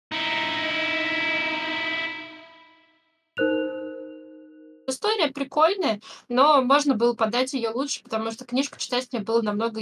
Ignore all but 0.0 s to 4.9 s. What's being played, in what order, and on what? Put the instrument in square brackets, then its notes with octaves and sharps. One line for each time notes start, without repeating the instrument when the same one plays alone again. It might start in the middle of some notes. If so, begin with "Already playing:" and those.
[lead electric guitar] D#4 E4
[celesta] D#4 A#4 C5 F#6 F7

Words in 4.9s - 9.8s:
История прикольная, но можно было подать ее лучше, потому что книжку читать мне было намного